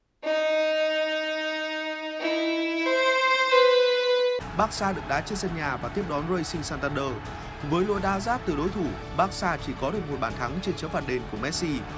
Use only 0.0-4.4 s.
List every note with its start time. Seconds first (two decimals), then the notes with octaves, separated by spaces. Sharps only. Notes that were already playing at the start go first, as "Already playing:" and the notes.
0.24 D#4
2.20 E4
2.86 C5
3.52 B4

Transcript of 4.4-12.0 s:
Barca được đá trên sân nhà và tiếp đón Racing Santander. Với lối đá giáp từ đối thủ, Barca chỉ có được một bàn thắng trên chấm phạt đền của Messi